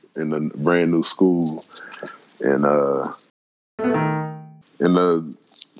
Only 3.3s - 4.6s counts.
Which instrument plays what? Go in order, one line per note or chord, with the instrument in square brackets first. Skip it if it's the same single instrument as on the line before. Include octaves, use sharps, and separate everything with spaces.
[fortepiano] A3
B3
A3
D#3